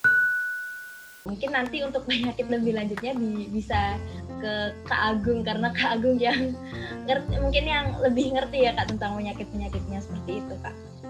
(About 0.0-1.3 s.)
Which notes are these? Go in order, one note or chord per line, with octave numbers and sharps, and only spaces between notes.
F#6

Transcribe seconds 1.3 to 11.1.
Mungkin nanti untuk penyakit lebih lanjutnya bi bisa ke Kak Agung karena Kak Agung yang ngerti mungkin yang lebih ngerti ya Kak tentang penyakit penyakitnya seperti itu Kak.